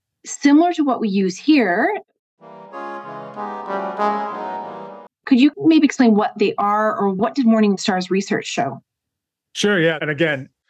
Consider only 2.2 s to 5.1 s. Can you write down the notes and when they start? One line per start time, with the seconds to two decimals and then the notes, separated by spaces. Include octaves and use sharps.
2.40 E3 G3 A#3
2.72 G#3 C#4 F4 G#4 C#5
3.03 C#3 E3 G#3
3.35 G#3 B3 D#4 G4
3.66 F3 G3 A3 C#4 F#4
3.99 G#3 A#3 C#4 E4
4.30 A2 F#3 B3 D#4
4.62 E3 G3 A#3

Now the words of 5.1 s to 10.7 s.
could you maybe explain what they are or what did Morningstar's research show? Sure, yeah. And again,